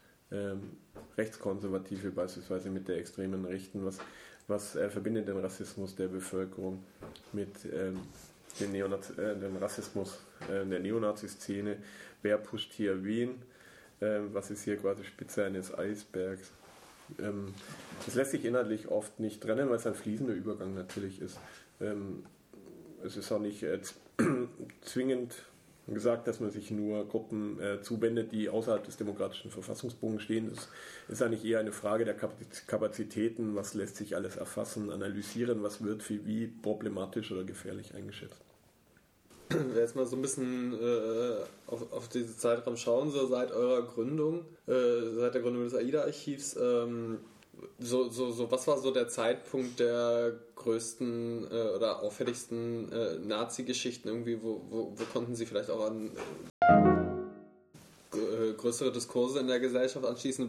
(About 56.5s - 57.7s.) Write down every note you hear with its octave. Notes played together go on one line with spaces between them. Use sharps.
F5
F2 D#3 G#3 D#5
F#4